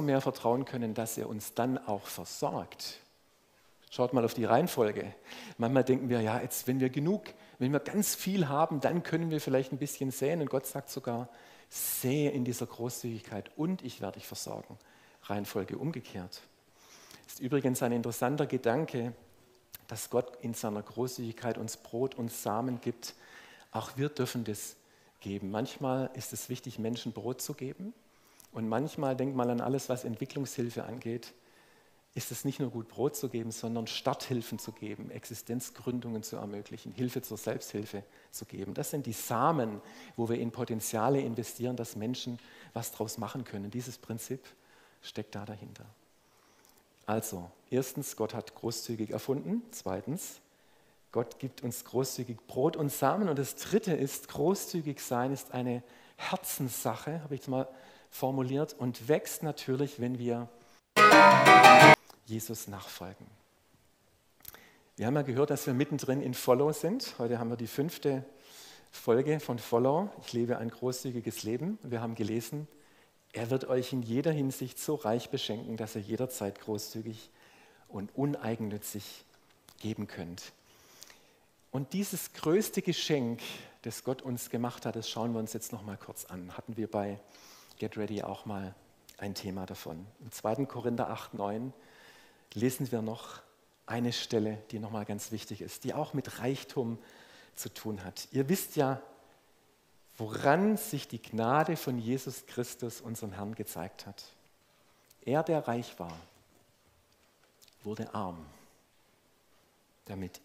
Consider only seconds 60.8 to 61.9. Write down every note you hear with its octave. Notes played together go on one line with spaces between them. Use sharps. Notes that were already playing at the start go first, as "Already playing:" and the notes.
G#3 G#4 B4
G3 D#4 D5 F5
C3
G#3 E4 G4 B4 F#5
A2 F#3 B3 D#5 G5 A5
G#2 D#3 F#3 A3 B3 D#4